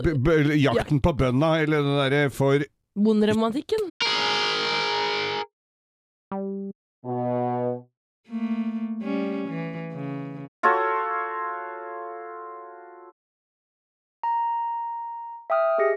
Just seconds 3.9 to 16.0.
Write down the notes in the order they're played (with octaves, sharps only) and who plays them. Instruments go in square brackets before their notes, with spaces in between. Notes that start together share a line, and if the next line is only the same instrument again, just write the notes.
[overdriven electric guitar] G#4 A#4
[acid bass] G3
[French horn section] B2
[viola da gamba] A3 A#3
G3 C#4
E3
C#3
[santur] F4 F#4 A4 C#5
[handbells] A#5
E5 G5 D#6 F6
G4 G#4 D#5 A#6 C#7